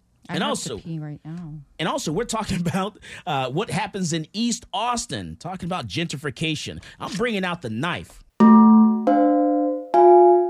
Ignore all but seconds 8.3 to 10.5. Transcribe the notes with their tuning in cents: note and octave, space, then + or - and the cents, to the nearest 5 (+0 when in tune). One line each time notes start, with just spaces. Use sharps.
A3 +0 F#4 +0
D4 +15 C5 -25 F5 +0
F4 +35 F5 -25 G#5 +0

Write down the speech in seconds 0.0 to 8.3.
I and also, right now. and also, we're talking about uh, what happens in East Austin, talking about gentrification. I'm bringing out the knife.